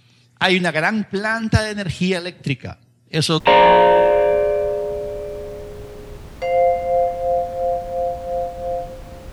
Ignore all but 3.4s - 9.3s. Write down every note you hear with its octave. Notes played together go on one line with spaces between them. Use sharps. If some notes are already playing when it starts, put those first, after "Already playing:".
G#4 C5 D5 F5 A#5
C5 F5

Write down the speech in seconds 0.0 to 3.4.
hay una gran planta de energía eléctrica, eso